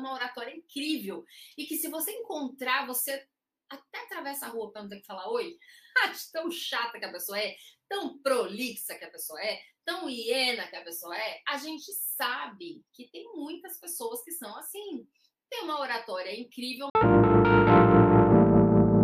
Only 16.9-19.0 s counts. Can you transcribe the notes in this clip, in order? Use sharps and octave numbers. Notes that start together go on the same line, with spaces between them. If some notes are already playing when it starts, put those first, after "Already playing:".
A4
A#1 A2 G3 D4 F4 A#4
A4
A#4
A#1 A2 G3 D4 F4 A4
A1 A2 E3 G3 A#3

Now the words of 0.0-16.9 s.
uma oratória incrível e que se você encontrar, você até atravessa a rua para não ter que falar oi. Acho tão chata que a pessoa é, tão prolixa que a pessoa é, tão hiena que a pessoa é. A gente sabe que tem muitas pessoas que são assim. Tem uma oratória incrível,